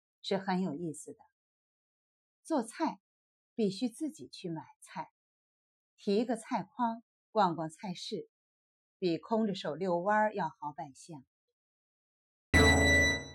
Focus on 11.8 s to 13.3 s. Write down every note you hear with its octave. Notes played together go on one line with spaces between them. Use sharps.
G#1 E2 C#3 A3 B6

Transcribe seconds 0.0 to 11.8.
是很有意思的。做菜必须自己去买菜，提一个菜筐，逛逛菜市，比空着手遛弯要好百项。